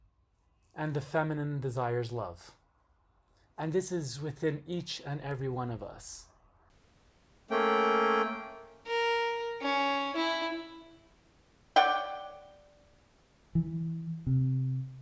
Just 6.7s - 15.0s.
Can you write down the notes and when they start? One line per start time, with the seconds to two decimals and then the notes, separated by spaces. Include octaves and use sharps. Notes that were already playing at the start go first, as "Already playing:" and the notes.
7.51 A3 A#3 C#4 G5
8.87 A#4
9.62 C#4
10.16 E4
11.76 C#5 D5 F#5 G5
13.55 E3
14.27 C3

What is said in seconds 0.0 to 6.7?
and the feminine desires love. And this is within each and every one of us.